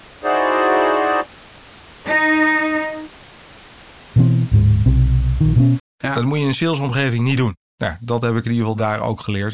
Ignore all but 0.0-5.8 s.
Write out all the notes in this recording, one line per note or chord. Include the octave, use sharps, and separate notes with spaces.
D#4 E4 F#4 G#4 C5 D5
D#4
B2 E3 C4
D1 G#2 G#3
B1 C3 C4
A#1 D#3
B2 A3 C#4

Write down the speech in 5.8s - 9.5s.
Ja. Dat moet je in een salesomgeving niet doen. Nou, dat heb ik in ieder geval daar ook geleerd.